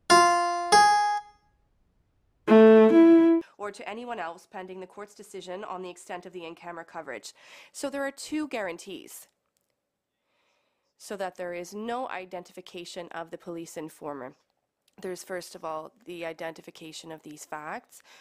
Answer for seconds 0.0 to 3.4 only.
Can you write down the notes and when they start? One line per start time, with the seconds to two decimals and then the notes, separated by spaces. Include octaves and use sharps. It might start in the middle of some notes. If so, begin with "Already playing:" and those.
0.10 F4
0.72 G#4
2.48 A3
2.93 E4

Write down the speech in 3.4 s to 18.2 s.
or to anyone else pending the court's decision on the extent of the in camera coverage. So there are two guarantees so that there is no identification of the police informer. There's first of all the identification of these facts,